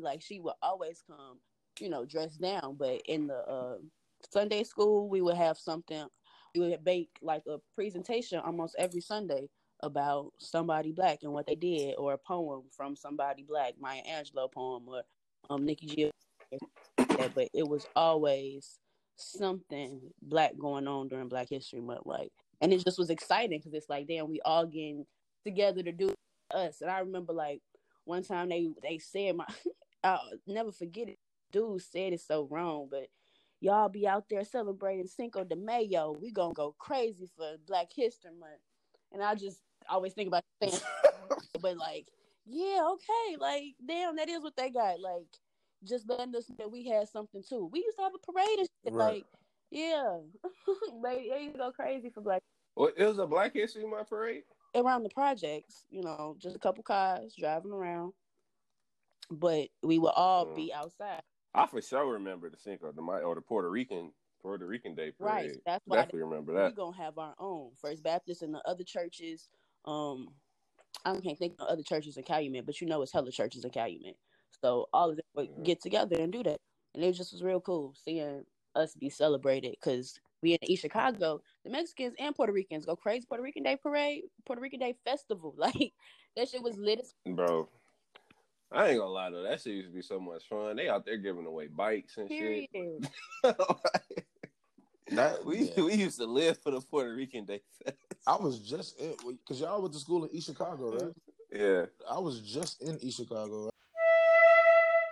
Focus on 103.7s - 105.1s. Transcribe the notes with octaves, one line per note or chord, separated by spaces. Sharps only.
E5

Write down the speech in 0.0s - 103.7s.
Like she would always come, you know, dressed down. But in the uh, Sunday school, we would have something we would bake like a presentation almost every Sunday about somebody black and what they did, or a poem from somebody black, Maya Angelou poem, or um Nikki Gill. But it was always something black going on during Black History Month, like, and it just was exciting because it's like, damn, we all getting together to do us. And I remember like one time they they said my, I'll never forget it. Dude said it so wrong, but y'all be out there celebrating Cinco de Mayo. We gonna go crazy for Black History Month. And I just always think about fans, but like, yeah, okay, like, damn, that is what they got. Like, just letting us know that we had something too. We used to have a parade and shit. Right. Like, yeah, they used to go crazy for Black Well, it was a Black History Month parade. around the projects. You know, just a couple cars driving around, but we would all Mm. be outside. I for sure remember the Cinco de Mayo or the Puerto Rican Puerto Rican Day parade. Right. That's why Definitely remember that. we're gonna have our own First Baptist and the other churches. Um, I can't think of other churches in Calumet, but you know it's hella churches in Calumet. So all of them would Yeah. get together and do that, and it just was real cool seeing us be celebrated because we in East Chicago, the Mexicans and Puerto Ricans go crazy Puerto Rican Day parade, Puerto Rican Day festival. Like that shit was lit as Bro. I ain't gonna lie though, that shit used to be so much fun. They out there giving away bikes and period. shit. That we yeah. we used to live for the Puerto Rican Day Fest. I was just in because y'all went to school in East Chicago, right? Yeah. I was just in East Chicago.